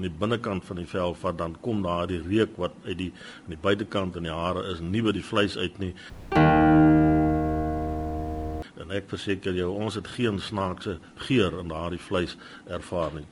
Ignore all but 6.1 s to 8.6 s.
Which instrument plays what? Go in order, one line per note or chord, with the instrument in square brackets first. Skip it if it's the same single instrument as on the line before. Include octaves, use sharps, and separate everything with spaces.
[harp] D#2 G4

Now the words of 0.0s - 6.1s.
die binnekant van die vel vat. Dan kom daar die reuk wat uit die aan die buitekant in die hare is nie by die vleis uit nie.